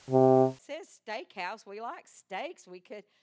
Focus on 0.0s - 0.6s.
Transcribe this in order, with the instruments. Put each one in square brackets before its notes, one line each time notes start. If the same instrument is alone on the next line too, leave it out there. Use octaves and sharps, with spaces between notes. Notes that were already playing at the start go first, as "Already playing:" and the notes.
[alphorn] C3